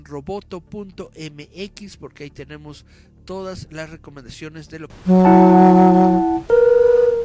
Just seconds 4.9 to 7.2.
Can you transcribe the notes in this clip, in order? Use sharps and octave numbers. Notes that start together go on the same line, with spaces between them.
F#3
E4 F#5 A5
A#4 B4